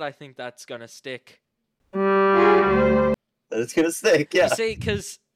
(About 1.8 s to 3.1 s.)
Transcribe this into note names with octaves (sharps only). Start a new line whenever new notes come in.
G3
F4 F#4 G#4
D2 C5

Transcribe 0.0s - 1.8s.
I think that's going to stick.